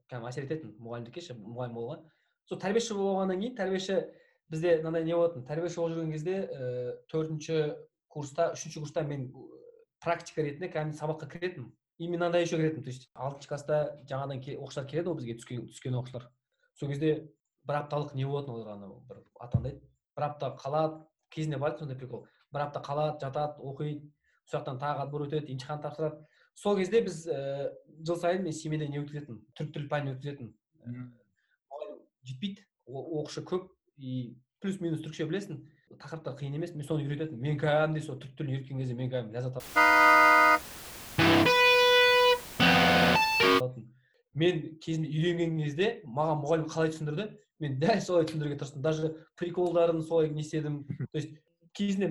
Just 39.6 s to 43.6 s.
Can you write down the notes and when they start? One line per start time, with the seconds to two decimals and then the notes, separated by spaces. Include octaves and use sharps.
39.76 D#4 B4 D#5 F5
41.19 G2 E3
41.46 B4
42.60 F2 B3
43.16 A5
43.40 F#4 A#4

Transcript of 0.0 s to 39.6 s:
кәдімгі әсер ететін мұғалімдікке ше мұғалім болуға. Сол тәрбиеші болғаннан кейін тәрбиеші бізде мынандай не болатын тәрбиеші болып жүрген кезде ііі төртінші курста үшінші курста мен практика ретінде кәдімгі сабаққа кіретінмін и мен мынандай еще кіретінмін то есть алтыншы класста жаңадан оқушылар келеді ғой бізге түскен түскен оқушылар сол кезде бір апталық не болатын олар анау бір атандайды бір апта қалады кезінде бар сондай прикол бір апта қалады жатады оқиды сол жақтан тағы отбор өтеді емтихан тапсырады сол кезде біз ііі жыл сайын мен семейде не өткізетінмін түрік тіл пәнін өткізетінмін жетпейді. Оқушы көп и плюс минус түрікше білесің. Тақырыптар қиын емес мен соны үйрететінмін. Мен кәдімгідей сол түрік тілін үйреткен кезде мен кәдімгі ләззат